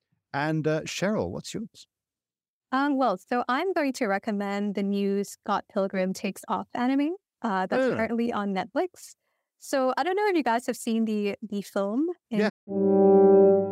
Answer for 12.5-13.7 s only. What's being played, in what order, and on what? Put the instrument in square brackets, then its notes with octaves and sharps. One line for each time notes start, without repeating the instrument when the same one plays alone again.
[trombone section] G#2 F#3 G3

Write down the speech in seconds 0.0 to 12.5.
and uh, Sheryll, what's yours? Um, well, so I'm going to recommend the new Scott Pilgrim Takes Off anime uh, that's Oh. currently on Netflix. So I don't know if you guys have seen the the film in Yeah.